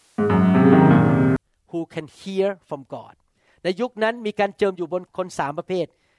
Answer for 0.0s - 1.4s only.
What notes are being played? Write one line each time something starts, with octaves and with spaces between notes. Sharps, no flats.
G#2
F#2
C3
C#3
D#3
C3
A#2
C3